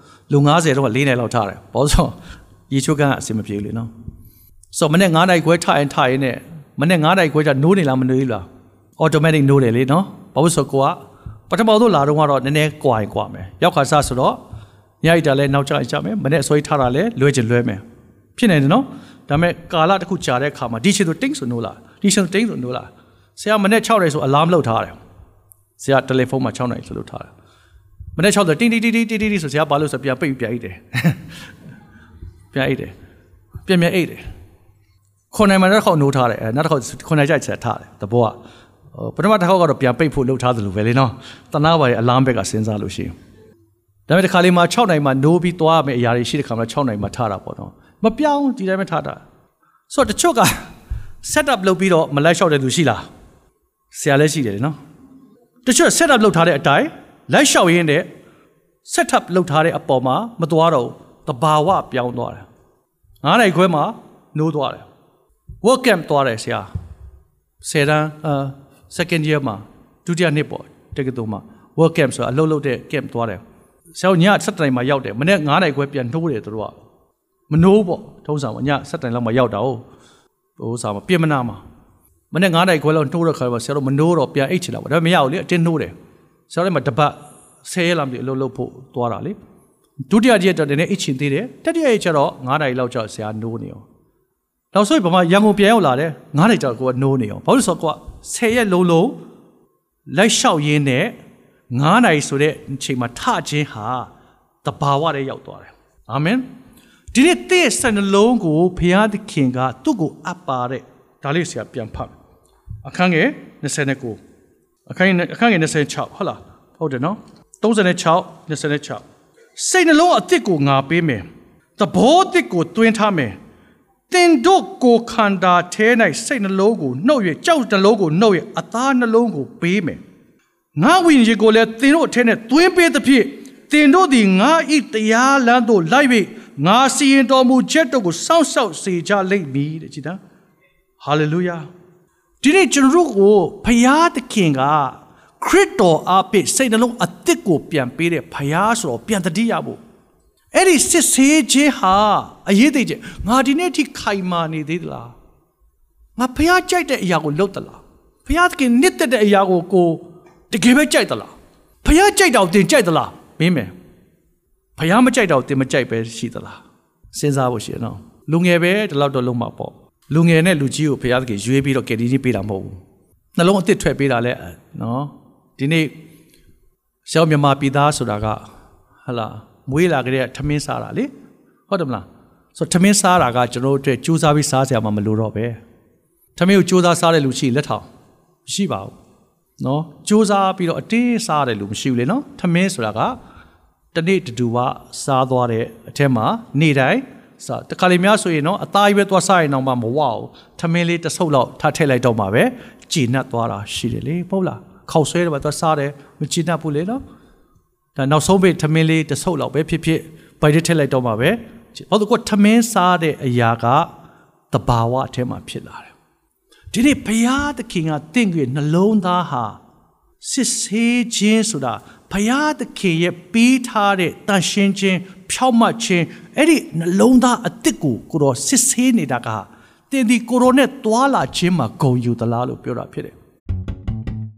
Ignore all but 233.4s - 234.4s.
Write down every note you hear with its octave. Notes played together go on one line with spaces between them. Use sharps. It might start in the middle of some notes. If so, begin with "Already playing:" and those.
F#2
F#2
A2
A2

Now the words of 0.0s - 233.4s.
လူ90တော့၄နိုင်လောက်ထားတယ်ဘောဆို ရေချိုးကန်အဆင်မပြေလေနော် ဆိုမနေ့9နိုင်ခွဲထားရင်ထားရင်နဲ့ မနေ့9နိုင်ခွဲကျနိုးနေလားမနိုးဘူးလား automatic နိုးတယ်လေနော်ဘာလို့ဆိုကိုက ပထမဆုံးလာတော့ကတော့နည်းနည်းကွာရင်ကွာမယ်ရောက်ခါစားဆိုတော့ညအိတာလဲနောက်ကျကြမယ်မနေ့အစိုးရထားတာလဲလွဲချင်လွဲမယ်ဖြစ်နေတယ်နော်ဒါပေမဲ့ကာလတစ်ခုကြာတဲ့အခါမှာဒီချင်ဆိုတင်းဆိုနိုးလာဒီချင်ဆိုတင်းဆိုနိုးလာ ဆရာမနေ့6ရဲဆိုအလာမ်လောက်ထားတယ် ဆရာတယ်လီဖုန်းမှာ6နိုင်ဆိုလို့ထားတယ် မနေ့6ဆိုတင်းတင်းတင်းတင်းတင်းဆိုဆရာဘာလို့ဆိုပြန်ပိတ်ပြန်အိတ်တယ် ပြန်အိတ်တယ်ပြန်ပြန်အိတ်တယ်ခွန်နိုင်မှာနောက်တစ်ခေါက်နိုးထားတယ်အဲနောက်တစ်ခေါက်ခွန်နိုင်ကြိုက်ချက်ထားတယ်တဘောကဟိုပထမတစ်ခေါက်ကတော့ပြန်ပိတ်ဖို့လှုပ်ထားသလိုပဲလေနော်တနာပါရဲ့အလမ်ဘက်ကစဉ်းစားလို့ရှိရင် ဒါပေမဲ့ဒီခါလေးမှာ6နိုင်မှာနိုးပြီးသွားမယ်အရာတွေရှိတဲ့ခါမှာ6နိုင်မှာထားတာပေါ့နော် မပြောင်းဒီတိုင်းပဲထားတာဆိုတော့တချို့က set up လုပ်ပြီးတော့မလိုက်လျှောက်တဲ့သူရှိလား ဆရာလည်းရှိတယ်နော် တချို့ set up လုပ်ထားတဲ့အတိုင်း လိုက်လျှောက်ရင်းနဲ့ set up လုပ်ထားတဲ့အပေါ်မှာမသွားတော့ တဘာဝပြောင်းသွားတယ်ငါးနိုင်ခွဲမှာနိုးသွားတယ် work camp သွားတယ်ဆရာ ဆယ်တန်းအာ second year မှာ ဒုတိယနှစ်ပေါ့တက္ကသိုလ်မှာ work camp ဆိုတာအလုပ်လုပ်တဲ့ camp သွားတယ် ဆရာည7တိုင်မှာရောက်တယ်မနေ့9နိုင်ခွဲပြန်နှိုးတယ်သူတို့က မနှိုးပေါ့ထုံးစံပေါ့ည7တိုင်လောက်မှာရောက်တာဟုတ် ဟိုစားမှာပြင်မနာမှာ မနေ့9နိုင်ခွဲလောက်နှိုးတဲ့ခါမှာဆရာတို့မနှိုးတော့ပြန်အိတ်ချင်တာပေါ့ဒါပေမဲ့မရဘူးလေအတင်းနှိုးတယ် ဆရာတို့မှာတပတ် 10ရက်လောက်ပြီးအလုပ်လုပ်ဖို့သွားတာလေ ဒုတိယရက်တော့လည်းအိတ်ချင်သေးတယ်တတိယရက်ကျတော့9နိုင်လောက်ကျဆရာနှိုးနေအောင် နောက်ဆိုဗမာရန်ကုန်ပြန်ရောက်လာတယ်9နိုင်ကျတော့ကိုကနှိုးနေအောင်ဘာလို့ဆိုတော့ကိုက 10ရက်လုံးလုံး လိုက်လျှောက်ရင်းနဲ့ 9နိုင်ဆိုတဲ့အချိန်မှာထခြင်းဟာ တဘာဝတည်းရောက်သွားတယ်အာမင်ဒီနေ့တည့်စနှလုံးကိုဘုရားသခင်ကသူ့ကိုအပ်ပါတဲ့ဒါလေးဆရာပြန်ဖတ်အခန်းငယ် 29အခန်းငယ်အခန်းငယ်26ဟုတ်လား ဟုတ်တယ်နော် 36 26စိတ်နှလုံးအစ်စ်ကိုငါပေးမယ် သဘောအစ်စ်ကိုတွင်းထားမယ်တင်တို့ကိုခန္ဓာထဲ၌စိတ်နှလုံးကိုနှုတ်၍ကြောက်နှလုံးကိုနှုတ်၍အသားနှလုံးကိုပေးမယ်ငါဝိညာဉ်ကိုလည်းတင်တို့အထဲနဲ့တွင်းပေးသဖြင့်တင်တို့သည်ငါဤတရားလမ်းသို့လိုက်၍ငါစီရင်တော်မူချက်တို့ကိုစောင့်ရှောက်စေကြလိမ့်မည်တဲ့ကြည်သားဟာလေလုယာဒီနေ့ကျွန်တော်တို့ကိုဖယားသခင်ကခရစ်တော်အပိစိတ်နှလုံးအသစ်ကိုပြန်ပေးတဲ့ဖယားဆိုတော့ပြန်တတိယဖို့အဲ့ဒီစစ်ဆေးခြင်းဟာအရေးသေးချက်ငါဒီနေ့ထိခိုင်မာနေသေးသလားငါဖယားကြိုက်တဲ့အရာကိုလုပ်သလားဖယားသခင်နှစ်သက်တဲ့အရာကိုကိုတကယ်ပဲကြိုက်သလားဖယားကြိုက်တာကိုတင်ကြိုက်သလားမင်းမယ်ဖယားမကြိုက်တာကိုတင်မကြိုက်ပဲရှိသလားစဉ်းစားဖို့ရှိရနော်လူငယ်ပဲဒီလောက်တော့လုံးမှာပေါ့လူငယ်နဲ့လူကြီးကိုဖယားသခင်ရွေးပြီးတော့ကယ်တင်ကြီးပေးတာမဟုတ်ဘူးနှလုံးအသစ်ထွက်ပေးတာလဲနော်ဒီနေ့ရှောင်းမြမပြည်သားဆိုတာကဟလာမွေးလာကြတဲ့ထမင်းစားတာလေဟုတ်တယ်မလားဆိုထမင်းစားတာကကျွန်တော်တို့အတွက်ကြိုးစားပြီးစားစရာမှမလိုတော့ပဲထမင်းကိုကြိုးစားစားတဲ့လူရှိလက်ထောင်မရှိပါဘူးနော်ကြိုးစားပြီးတော့အတင်းစားတယ်လူမရှိဘူးလေနော်ထမင်းဆိုတာကတနေ့တူတူကစားသွားတဲ့အထက်မှာနေ့တိုင်းစားတခါလေများဆိုရင်နော်အသားကြီးပဲသွားစားရင်တော့မှမဝအောင်ထမင်းလေးတစ်ဆုပ်လောက်ထားထည့်လိုက်တော့မှပဲကြည်နပ်သွားတာရှိတယ်လေဟုတ်လားခောက်ဆွဲတယ်ပဲသွားစားတယ်မကြည်နပ်ဘူးလေနော်ဒါနောက်ဆုံးပဲထမင်းလေးတစ်ဆုပ်လောက်ပဲဖြစ်ဖြစ်ဘိုက်ထည့်လိုက်တော့မှပဲဟောတော့ထမင်းစားတဲ့အရာကတဘာဝအထက်မှာဖြစ်လာတယ်ဒီနေ့ဘုရားသခင်ကတင့်ကြွနှလုံးသားဟာစစ်ဆေးခြင်းဆိုတာဘုရားသခင်ရဲ့ပေးထားတဲ့တန်ရှင်းခြင်းဖြောက်မှတ်ခြင်းအဲ့ဒီနှလုံးသားအစ်စ်ကိုကိုတော့စစ်ဆေးနေတာကတင်ဒီကိုရိုနဲ့တွာလာခြင်းမှာဂုံယူသလားလို့ပြောတာဖြစ်တယ်